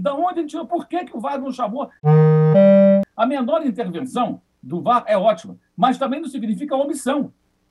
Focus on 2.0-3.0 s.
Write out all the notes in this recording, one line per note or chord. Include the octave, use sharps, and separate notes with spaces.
D#3
G3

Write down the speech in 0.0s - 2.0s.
Da onde ele tirou? Por que, que o VAR não chamou?